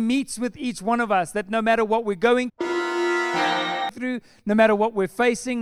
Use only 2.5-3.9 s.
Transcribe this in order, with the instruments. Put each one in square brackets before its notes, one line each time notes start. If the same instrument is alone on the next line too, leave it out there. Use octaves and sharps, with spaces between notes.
[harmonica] B3 A#4 E5 [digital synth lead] F4
[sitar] F3 A#3 D#4 [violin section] G5 A#6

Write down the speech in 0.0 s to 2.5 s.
meets with each one of us, that no matter what we're going